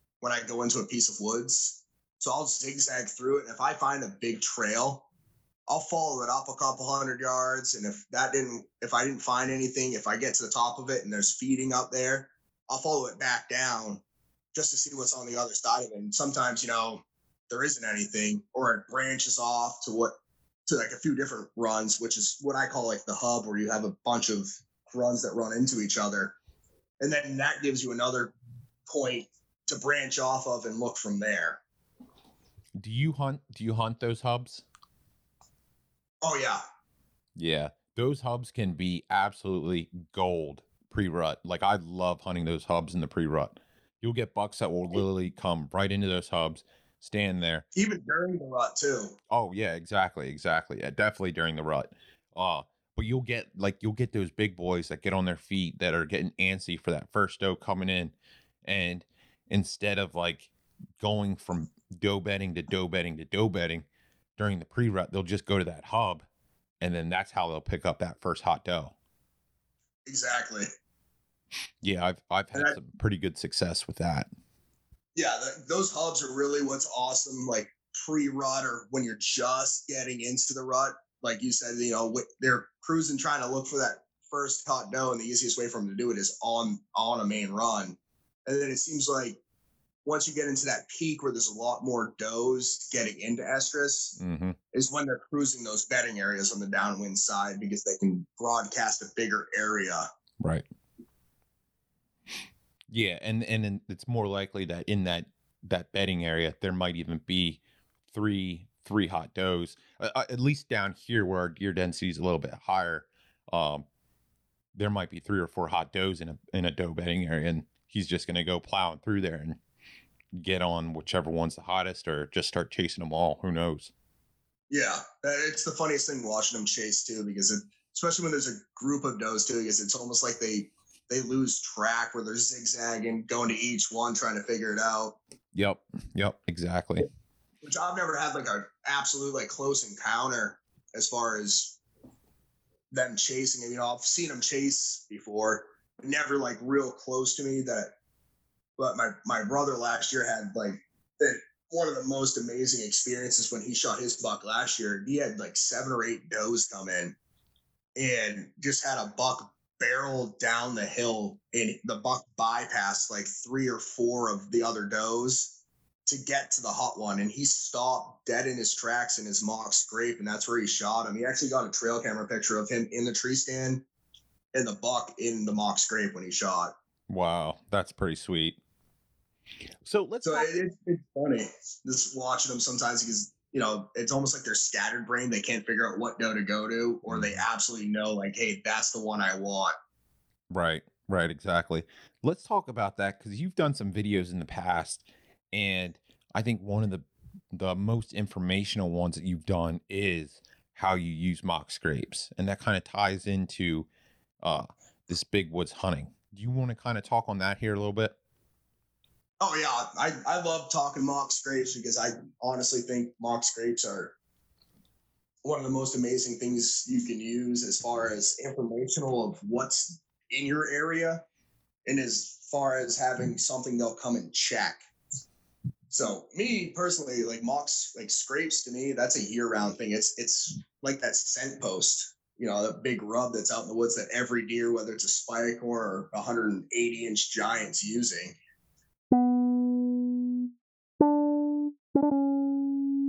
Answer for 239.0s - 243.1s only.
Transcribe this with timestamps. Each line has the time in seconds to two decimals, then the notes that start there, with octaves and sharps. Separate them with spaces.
239.12 B3
241.00 D4
241.95 C#4
242.02 D4
242.11 C#4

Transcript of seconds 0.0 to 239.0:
when I go into a piece of woods. So I'll zigzag through it. And if I find a big trail, I'll follow it up a couple hundred yards. And if that didn't, if I didn't find anything, if I get to the top of it and there's feeding up there, I'll follow it back down just to see what's on the other side of it. And sometimes, you know, there isn't anything or it branches off to what, to like a few different runs, which is what I call like the hub where you have a bunch of runs that run into each other. And then that gives you another point to branch off of and look from there. Do you hunt, do you hunt those hubs? Oh yeah. Yeah. Those hubs can be absolutely gold pre-rut. Like I love hunting those hubs in the pre-rut. You'll get bucks that will literally come right into those hubs, stand there. Even during the rut too. Oh yeah, exactly, exactly. Yeah, definitely during the rut. Uh but you'll get like you'll get those big boys that get on their feet that are getting antsy for that first doe coming in. And instead of like going from doe bedding to doe bedding to doe bedding, during the pre rut, they'll just go to that hub, and then that's how they'll pick up that first hot doe. Exactly. Yeah, I've I've had some pretty good success with that. Yeah, the, those hubs are really what's awesome. Like pre rut or when you're just getting into the rut, like you said, you know, they're cruising trying to look for that first hot doe, and the easiest way for them to do it is on on a main run. And then it seems like once you get into that peak where there's a lot more does getting into estrus, mm-hmm. is when they're cruising those bedding areas on the downwind side because they can broadcast a bigger area. Right. Yeah, and and it's more likely that in that that bedding area there might even be three three hot does. Uh, uh, at least down here where our deer density is a little bit higher, um, there might be three or four hot does in a in a doe bedding area, and he's just going to go plowing through there and get on whichever one's the hottest or just start chasing them all. Who knows? Yeah, it's the funniest thing watching them chase too, because it, especially when there's a group of does too, because it's almost like they they lose track where they're zigzagging, going to each one, trying to figure it out. Yep. Yep. Exactly. Which I've never had like a absolute like close encounter as far as them chasing it. You know, I've seen them chase before, never like real close to me. That, but my my brother last year had like it, one of the most amazing experiences when he shot his buck last year. He had like seven or eight does come in, and just had a buck barrel down the hill, and the buck bypassed like three or four of the other does to get to the hot one. And he stopped dead in his tracks in his mock scrape and that's where he shot him. He actually got a trail camera picture of him in the tree stand and the buck in the mock scrape when he shot. Wow. That's pretty sweet. So let's so talk- it, it's, it's funny just watching them sometimes because you know it's almost like they're scattered brain they can't figure out what doe to go to or they absolutely know like hey that's the one i want right right exactly let's talk about that because you've done some videos in the past and I think one of the the most informational ones that you've done is how you use mock scrapes, and that kind of ties into uh, this big woods hunting. Do you want to kind of talk on that here a little bit? Oh yeah, I I love talking mock scrapes because I honestly think mock scrapes are one of the most amazing things you can use as far as informational of what's in your area and as far as having something they'll come and check so me personally, like mocks, like scrapes to me, that's a year round thing. It's it's like that scent post, you know, the big rub that's out in the woods that every deer, whether it's a spike or a 180 inch giant's using.